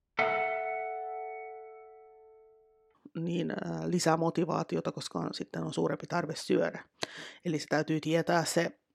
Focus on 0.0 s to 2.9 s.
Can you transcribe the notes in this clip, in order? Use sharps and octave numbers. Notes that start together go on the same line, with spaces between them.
A4 E5 F#5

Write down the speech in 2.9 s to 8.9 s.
niin lisää motivaatiota, koska on, sitten on suurempi tarve syödä. Eli se täytyy tietää se,